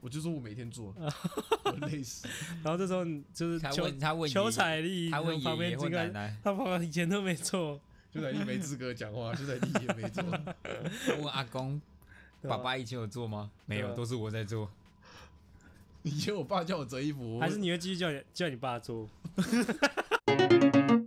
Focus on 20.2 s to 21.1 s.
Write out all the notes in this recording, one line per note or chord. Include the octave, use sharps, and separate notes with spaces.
C#3 G#4
F#4
C#3 F4
C#4
C#3 C#4
A#3